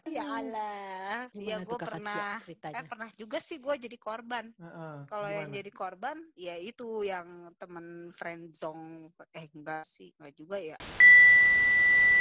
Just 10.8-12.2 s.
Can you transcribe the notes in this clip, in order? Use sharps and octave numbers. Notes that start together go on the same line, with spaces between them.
B6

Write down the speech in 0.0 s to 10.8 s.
Ya Allah. Ya Gimana gue pernah ceritanya? Eh pernah juga sih gue jadi korban. Heeh, Kalau yang jadi korban, ya itu yang temen friendzone. Eh enggak sih, enggak juga ya.